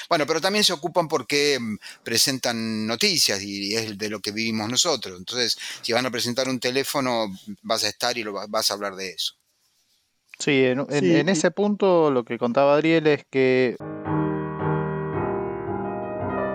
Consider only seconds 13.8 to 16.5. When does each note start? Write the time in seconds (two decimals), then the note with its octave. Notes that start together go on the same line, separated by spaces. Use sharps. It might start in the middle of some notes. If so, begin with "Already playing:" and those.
Already playing: G#2 D#3 G#3 D5
14.05 D#2 D#3 G3
14.59 D#2 D#3 G3
15.13 C2 A#2 G3 D#5
15.66 C2 A#2 G3 F5
15.84 D#5
16.02 D#5
16.20 C2 C3 G3 F5
16.29 D#5
16.38 D5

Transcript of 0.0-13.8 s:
Bueno, pero también se ocupan porque mm, presentan noticias y es de lo que vivimos nosotros. Entonces, si van a presentar un teléfono, vas a estar y lo vas a hablar de eso. Sí, en, ese punto lo que contaba Adriel es que